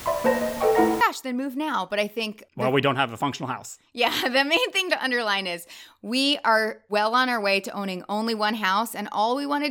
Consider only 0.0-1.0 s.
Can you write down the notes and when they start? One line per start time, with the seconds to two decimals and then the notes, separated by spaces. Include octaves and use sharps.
0.06 D5 E5 B5 C6
0.24 A#3 B4 C5 A5 A#6
0.41 D#5
0.61 A4 B4 D#5 G5 C#6
0.75 A3 E4 A#4 F#5 A#5 A#6